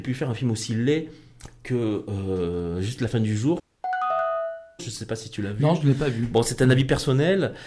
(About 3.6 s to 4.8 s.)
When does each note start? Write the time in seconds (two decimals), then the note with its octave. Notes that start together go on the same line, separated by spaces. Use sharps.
3.84 F#5
3.93 F#6
4.02 D#6
4.10 E5
4.19 F#6